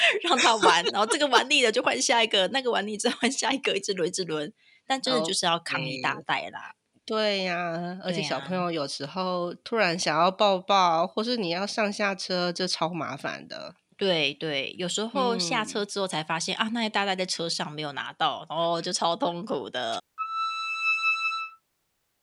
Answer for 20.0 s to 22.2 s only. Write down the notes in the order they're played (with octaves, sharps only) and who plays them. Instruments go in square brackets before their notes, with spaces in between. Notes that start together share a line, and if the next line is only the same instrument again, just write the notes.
[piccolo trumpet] E6